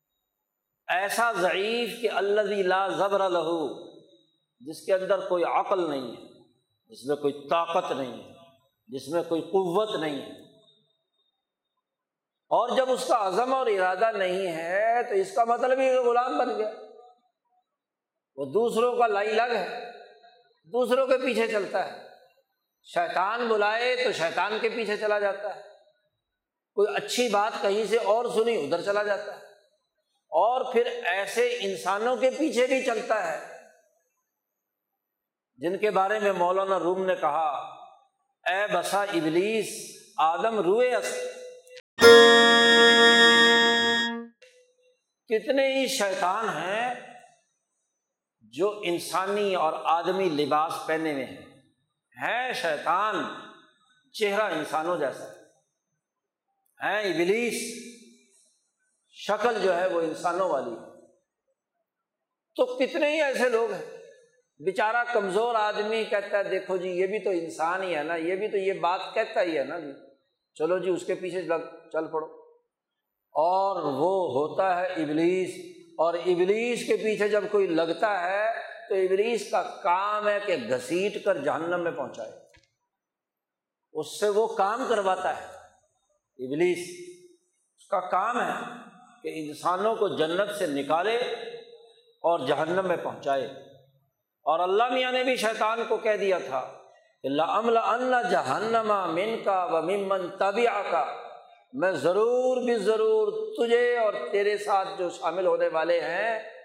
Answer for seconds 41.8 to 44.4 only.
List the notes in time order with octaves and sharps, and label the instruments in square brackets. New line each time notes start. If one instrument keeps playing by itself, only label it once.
[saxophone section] A#3 [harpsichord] C#4 A#4 C6 [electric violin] G#6 A#6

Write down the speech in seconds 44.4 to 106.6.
کتنے ہی شیطان ہیں جو انسانی اور آدمی لباس پہنے ہوئے ہیں۔ ہیں شیطان، چہرہ انسانوں جیسا۔ ہے ابلیس، شکل جو ہے وہ انسانوں والی۔ ہے تو کتنے ہی ایسے لوگ ہیں۔ بےچارا کمزور آدمی کہتا ہے، دیکھو جی یہ بھی تو انسان ہی ہے نا، یہ بھی تو یہ بات کہتا ہی ہے نا جی۔ چلو جی اس کے پیچھے لگ چل پڑو۔ اور وہ ہوتا ہے ابلیس اور ابلیس کے پیچھے جب کوئی لگتا ہے تو ابلیس کا کام ہے کہ گھسیٹ کر جہنم میں پہنچائے۔ اس سے وہ کام کرواتا ہے۔ ابلیس، اس کا کام ہے کہ انسانوں کو جنت سے نکالے اور جہنم میں پہنچائے۔ اور اللہ میاں نے بھی شیطان کو کہہ دیا تھا ان جہنما من کا و ممن طبیع کا میں ضرور بھی ضرور تجھے اور تیرے ساتھ جو شامل ہونے والے ہیں،